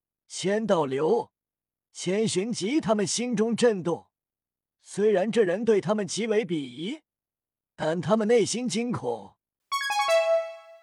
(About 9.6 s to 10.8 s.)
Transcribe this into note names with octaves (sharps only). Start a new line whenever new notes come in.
C#6
G#6
G#5
C#6
E5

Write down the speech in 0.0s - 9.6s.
千道流、千寻疾他们心中震动。虽然这人对他们极为鄙夷，但他们内心惊恐，